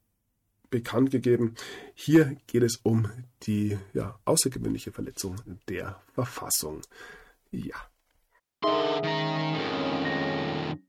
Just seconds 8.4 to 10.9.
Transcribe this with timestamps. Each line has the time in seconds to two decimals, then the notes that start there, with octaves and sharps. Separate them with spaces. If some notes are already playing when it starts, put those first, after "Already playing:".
8.64 D3 D#4 G#4 A#4 E5 C6
9.04 D#3 G#3 C#4 A#5
9.54 F2 D#3
10.05 A#6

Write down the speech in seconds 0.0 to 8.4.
bekannt gegeben. Hier geht es um die ja, außergewöhnliche Verletzung der Verfassung. Ja.